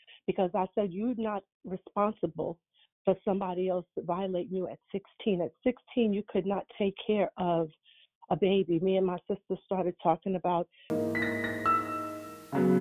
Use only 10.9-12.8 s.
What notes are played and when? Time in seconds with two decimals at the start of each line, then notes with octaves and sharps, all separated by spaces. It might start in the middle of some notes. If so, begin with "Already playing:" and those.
Already playing: G#2 E3 A#3 D#4
11.15 B6
11.22 A#6
11.44 A#6
11.66 E6
12.52 C#3 F#3 B3